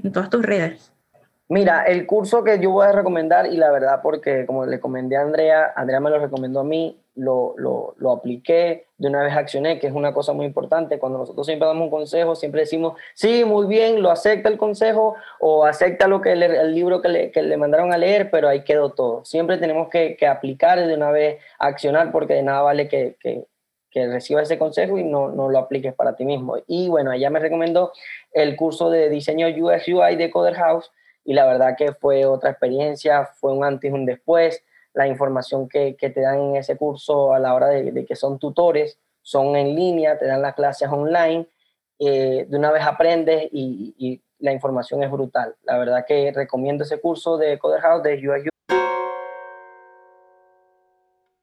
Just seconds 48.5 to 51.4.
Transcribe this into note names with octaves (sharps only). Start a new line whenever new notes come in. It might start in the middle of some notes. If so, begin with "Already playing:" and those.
F#4 A#4 C5 C#5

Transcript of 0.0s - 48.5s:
en todas tus redes? Mira, el curso que yo voy a recomendar, y la verdad, porque como le comenté a Andrea, Andrea me lo recomendó a mí, lo, lo, lo, apliqué, de una vez accioné, que es una cosa muy importante. Cuando nosotros siempre damos un consejo, siempre decimos, sí, muy bien, lo acepta el consejo o acepta lo que el libro que le, que le, mandaron a leer, pero ahí quedó todo. Siempre tenemos que, que aplicar de una vez, accionar, porque de nada vale que, que, que recibas ese consejo y no, no, lo apliques para ti mismo. Y bueno, ella me recomendó el curso de diseño UX UI de Coder House, y la verdad que fue otra experiencia, fue un antes y un después. La información que, que te dan en ese curso a la hora de, de, que son tutores, son en línea, te dan las clases online, eh, de una vez aprendes y, y, la información es brutal. La verdad que recomiendo ese curso de Coder House de UI